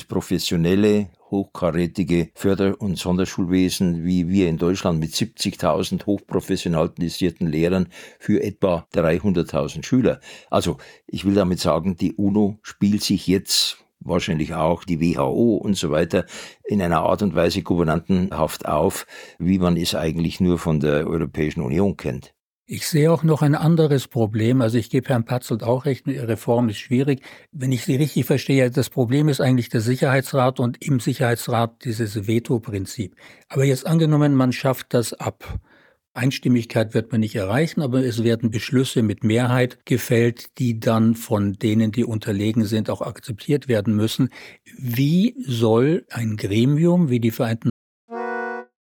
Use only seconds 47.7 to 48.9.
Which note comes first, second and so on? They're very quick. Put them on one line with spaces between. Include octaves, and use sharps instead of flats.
A#3 F#4 B4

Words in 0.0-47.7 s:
professionelle, hochkarätige Förder- und Sonderschulwesen wie wir in Deutschland mit 70.000 hochprofessionalisierten Lehrern für etwa 300.000 Schüler. Also ich will damit sagen, die UNO spielt sich jetzt wahrscheinlich auch die WHO und so weiter in einer Art und Weise gouvernantenhaft auf, wie man es eigentlich nur von der Europäischen Union kennt. Ich sehe auch noch ein anderes Problem. Also ich gebe Herrn Patzelt auch recht, Reform ist schwierig. Wenn ich Sie richtig verstehe, das Problem ist eigentlich der Sicherheitsrat und im Sicherheitsrat dieses Veto-Prinzip. Aber jetzt angenommen, man schafft das ab. Einstimmigkeit wird man nicht erreichen, aber es werden Beschlüsse mit Mehrheit gefällt, die dann von denen, die unterlegen sind, auch akzeptiert werden müssen. Wie soll ein Gremium wie die Vereinten